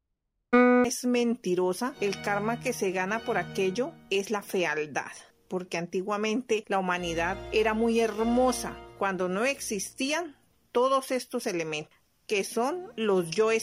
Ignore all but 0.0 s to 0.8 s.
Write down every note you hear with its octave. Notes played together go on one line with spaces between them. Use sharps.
B3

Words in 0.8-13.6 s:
es mentirosa, el karma que se gana por aquello es la fealdad porque antiguamente la humanidad era muy hermosa cuando no existían todos estos elementos que son los yoes